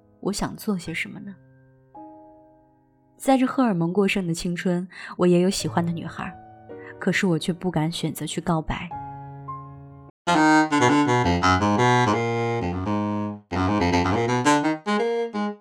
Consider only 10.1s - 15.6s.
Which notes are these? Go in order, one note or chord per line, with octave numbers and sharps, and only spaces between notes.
F3
D#3
D3
B2
D3
B2
F2
F#2
G#2
B2
G#2
A#2
F2
F#2
G#2
F2
F#2
G#2
F2
F2
F#2
G#2
A#2
B2
D3
D#3
G#3
A#3
G#3